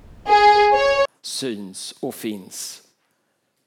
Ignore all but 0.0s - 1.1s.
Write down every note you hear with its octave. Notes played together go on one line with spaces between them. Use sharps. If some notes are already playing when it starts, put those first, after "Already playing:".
G#4
C#5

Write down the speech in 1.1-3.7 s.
syns och finns.